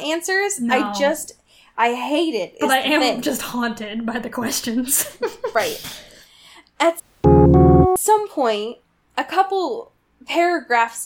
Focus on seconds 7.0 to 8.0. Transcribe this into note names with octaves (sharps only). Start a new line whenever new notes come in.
D#2 C#3 F3 G#4
F#4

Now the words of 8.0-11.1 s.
some point, a couple paragraphs